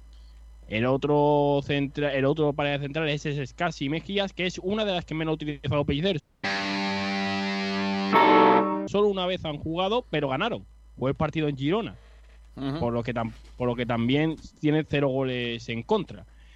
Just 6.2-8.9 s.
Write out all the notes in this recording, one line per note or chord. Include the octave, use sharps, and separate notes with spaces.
G2
C2 G3 D#4 A4 A#5 C#6 E6